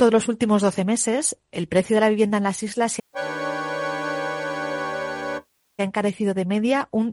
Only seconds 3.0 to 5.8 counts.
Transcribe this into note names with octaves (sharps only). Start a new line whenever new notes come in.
D#2 D4 B4 C#5 G5 C#6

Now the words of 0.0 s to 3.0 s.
de los últimos 12 meses, el precio de la vivienda en las islas se